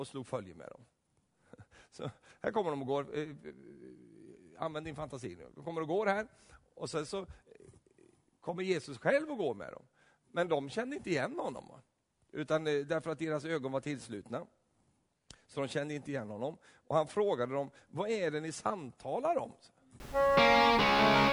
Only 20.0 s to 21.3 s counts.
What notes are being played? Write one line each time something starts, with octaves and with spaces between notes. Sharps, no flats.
C#4
A#3
G#3 C#4
A3
A#4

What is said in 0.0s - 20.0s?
och slog följe med dem. Så här kommer de och går, eh, eh, använd din fantasi nu. De kommer och går här och sen så kommer Jesus själv att gå med dem. Men de kände inte igen honom. Utan eh, därför att deras ögon var tillslutna. Så de kände inte igen honom. Och han frågade dem, vad är det ni samtalar om?